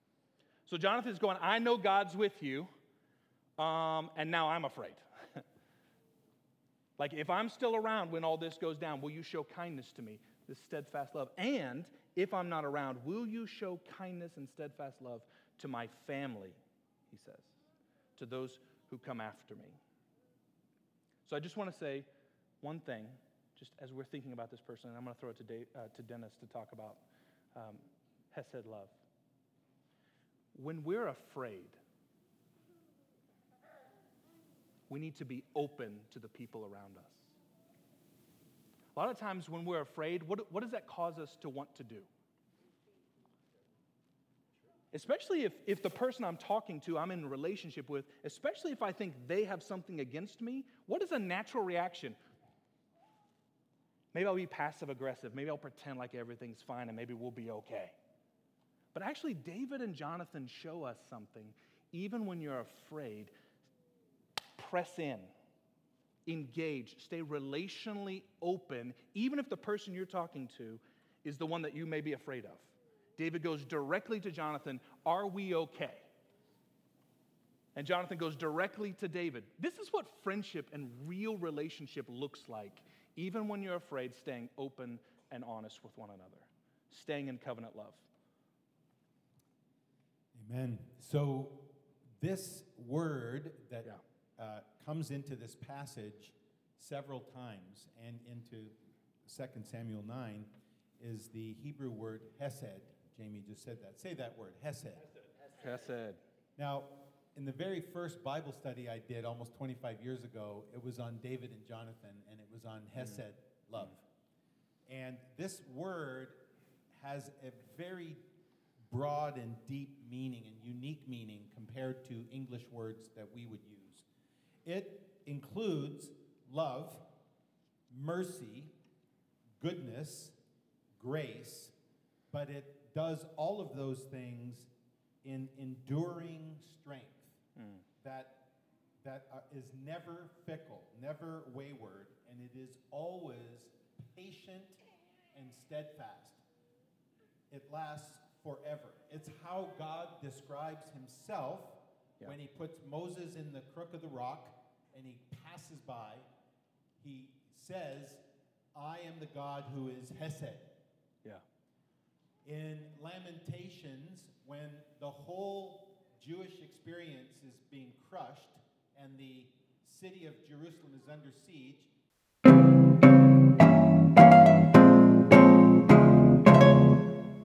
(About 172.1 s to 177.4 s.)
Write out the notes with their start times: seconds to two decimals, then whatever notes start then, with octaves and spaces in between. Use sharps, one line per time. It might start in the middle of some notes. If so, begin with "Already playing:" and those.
172.45 C#3 E3 G3 C4
173.03 C#3 E3 G3 C4 C#5
173.60 G2 E3 A#3 C#4 E5
174.17 G2 E3 A#3 C#4 F5
174.31 F5
174.46 E5
174.74 A#2 F3 G#3 C4
175.32 A#2 F3 G#3 C4 C#5
175.89 E2 C#3 F3 G#3
176.46 E2 C#3 F3 G#3 C#5
176.54 E5
176.61 C#5